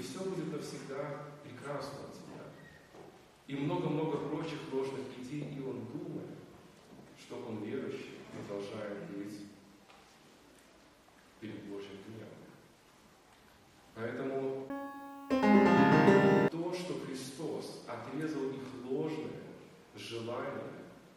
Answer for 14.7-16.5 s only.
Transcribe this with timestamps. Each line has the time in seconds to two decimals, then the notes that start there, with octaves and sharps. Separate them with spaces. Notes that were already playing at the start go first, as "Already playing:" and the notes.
Already playing: C#4
15.30 C4
15.43 G#3
15.54 G3
15.66 F3
15.77 C#3
15.92 D#3
16.07 G3